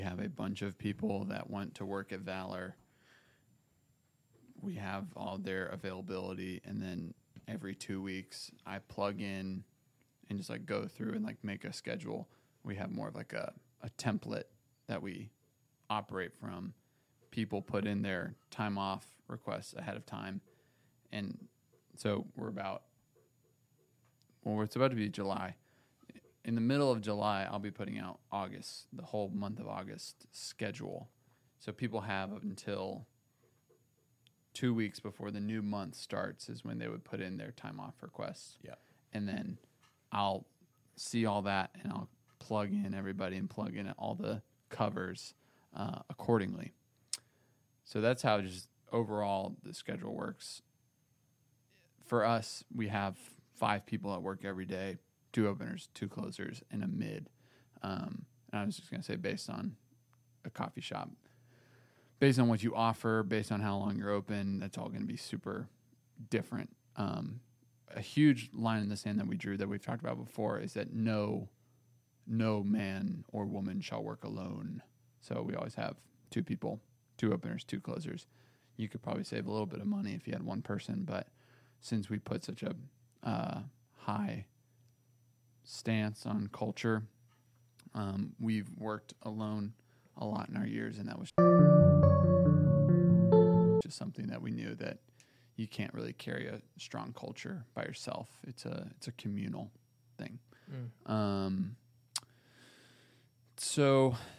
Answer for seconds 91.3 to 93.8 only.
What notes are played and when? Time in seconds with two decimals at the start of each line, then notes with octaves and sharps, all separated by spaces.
91.38 F3 D5
91.59 D3
91.81 F#2
92.03 F#2 C#5
92.23 F3
92.45 D3
92.67 A2
92.89 F3
93.10 A2
93.32 F3 A4
93.54 A2